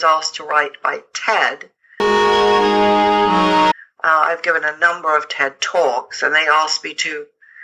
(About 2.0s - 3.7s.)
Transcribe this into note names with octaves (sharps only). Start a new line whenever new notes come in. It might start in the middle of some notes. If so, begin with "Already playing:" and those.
Already playing: G#3 F#4 A#4
G#3 D#4 G#4
F#3 D#4 A#4